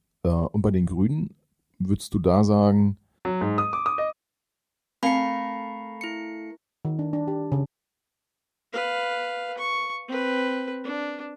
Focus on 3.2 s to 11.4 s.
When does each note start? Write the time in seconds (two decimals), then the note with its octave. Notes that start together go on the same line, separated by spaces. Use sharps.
3.25 F#3
3.41 G#2
3.58 D#6
3.73 D6
3.86 D#6
3.98 D#5
5.03 A3 C4 A#4 F5 B5 C#7
6.01 E4 C#7
6.85 D#3
6.99 D4
7.13 D4
7.28 G4
7.52 C#3
8.73 B4 F5
9.58 C#6
10.08 C4 B4
10.84 D4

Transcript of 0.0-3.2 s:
äh, und bei den Grünen würdest du da sagen,